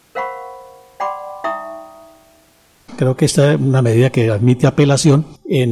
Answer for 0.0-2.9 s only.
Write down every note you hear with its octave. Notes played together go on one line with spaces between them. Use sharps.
A#4 C5 F5 F#5 B5 C#6
D5 F#5 G5 B5 C6 D6
D#4 E5 G5 A#5 C#6 D#6